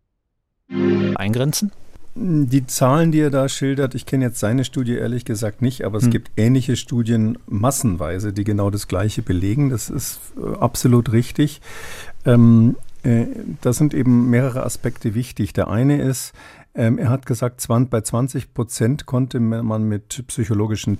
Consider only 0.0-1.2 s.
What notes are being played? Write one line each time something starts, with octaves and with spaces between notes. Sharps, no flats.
G#2 D#3 G3 C4 F4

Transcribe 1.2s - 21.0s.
eingrenzen? Die Zahlen, die er da schildert, ich kenne jetzt seine Studie ehrlich gesagt nicht, aber es hm. gibt ähnliche Studien massenweise, die genau das Gleiche belegen. Das ist äh, absolut richtig. Ähm, äh, da sind eben mehrere Aspekte wichtig. Der eine ist, ähm, er hat gesagt, bei 20 Prozent konnte man mit psychologischen